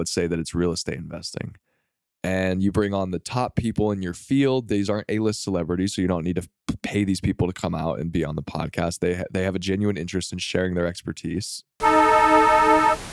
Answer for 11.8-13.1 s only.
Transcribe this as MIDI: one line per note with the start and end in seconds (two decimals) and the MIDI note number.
11.81 12.93 63
11.81 12.93 69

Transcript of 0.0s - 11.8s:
Let's say that it's real estate investing. And you bring on the top people in your field. These aren't A list celebrities, so you don't need to pay these people to come out and be on the podcast. They ha- they have a genuine interest in sharing their expertise